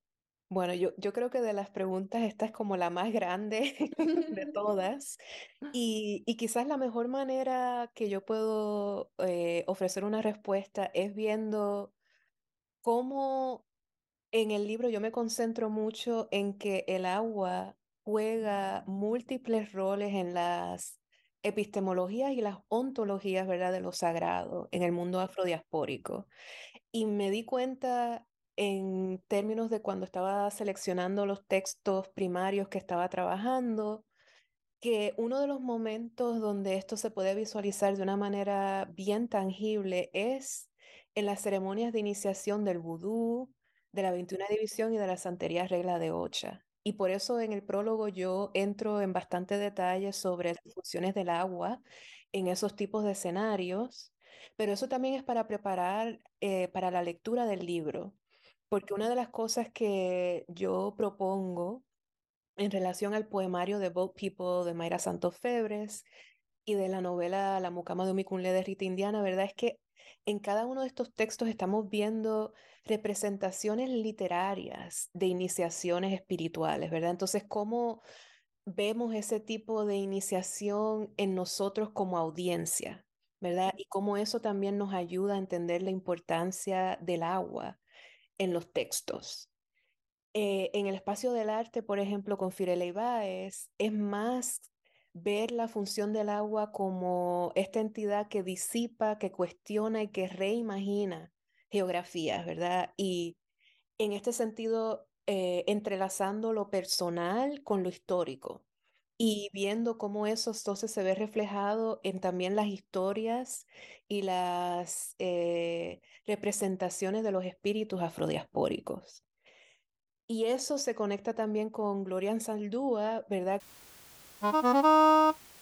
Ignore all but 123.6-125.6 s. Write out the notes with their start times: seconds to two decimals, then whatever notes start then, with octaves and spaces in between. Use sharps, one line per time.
124.43 G#3
124.53 D#4
124.63 B3
124.73 C#4
124.83 D#4